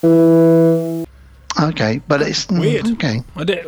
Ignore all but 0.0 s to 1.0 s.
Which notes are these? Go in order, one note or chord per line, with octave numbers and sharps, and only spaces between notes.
E3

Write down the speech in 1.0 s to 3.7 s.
Okay, but it's mm, Weird. Okay, I did.